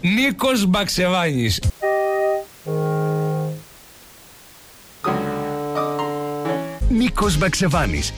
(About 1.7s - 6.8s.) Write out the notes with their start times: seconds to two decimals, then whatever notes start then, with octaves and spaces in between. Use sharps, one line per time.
1.82 G4 D#5
2.66 G#2 D#3
5.04 C#2 D3 F#3 D#6
5.75 D#5 D6 D#6
5.99 A#5 C6
6.45 E3 C#4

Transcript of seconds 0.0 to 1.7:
Νίκος Μπαξεβάνης.